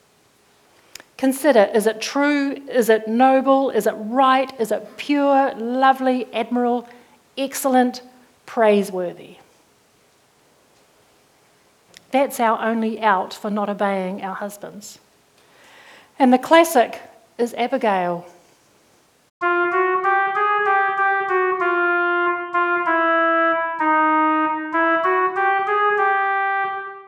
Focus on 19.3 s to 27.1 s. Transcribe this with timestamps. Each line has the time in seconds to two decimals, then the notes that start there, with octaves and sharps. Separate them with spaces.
19.42 F4
19.72 F#4
20.04 G4
20.36 G#4
20.66 G4
20.98 G4
21.29 F#4
21.60 F4
22.54 F4
22.86 E4
23.79 D#4
24.73 E4
25.04 F#4
25.36 G4
25.67 G#4
25.98 G4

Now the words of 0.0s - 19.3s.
Consider is it true? Is it noble? Is it right? Is it pure, lovely, admirable, excellent, praiseworthy? That's our only out for not obeying our husbands. And the classic is Abigail.